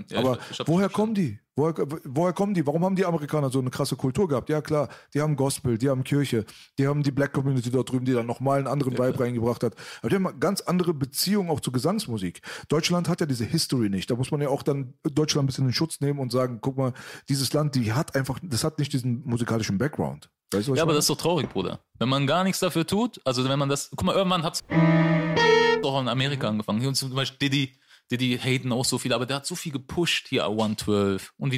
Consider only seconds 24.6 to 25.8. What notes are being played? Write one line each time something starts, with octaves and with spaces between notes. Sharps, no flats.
E3 D4 D#4
B3 A4 A#4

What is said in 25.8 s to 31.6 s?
auch in Amerika Mhm. angefangen. Hier zum Beispiel Diddy, Diddy haten auch so viel, aber der hat so viel gepusht, hier 112 und wie